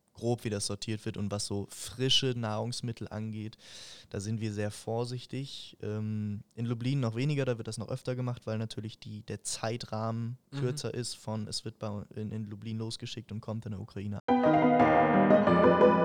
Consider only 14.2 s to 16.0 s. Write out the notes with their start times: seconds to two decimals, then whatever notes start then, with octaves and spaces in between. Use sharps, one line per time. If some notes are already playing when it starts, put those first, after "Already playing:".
14.28 B3 G5
14.43 D#3 D#5
14.54 F5
14.62 B3
14.79 D#2 F5
14.96 D#3
15.13 G3
15.30 G#3 D#5
15.47 F2 D5
15.63 F2 B4
15.81 G#3 B4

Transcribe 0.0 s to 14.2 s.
grob, wie das sortiert wird und was so frische Nahrungsmittel angeht, da sind wir sehr vorsichtig. Ähm, in Lublin noch weniger, da wird das noch öfter gemacht, weil natürlich die, der Zeitrahmen mhm. kürzer ist von es wird bei, in, in Lublin losgeschickt und kommt in der Ukraine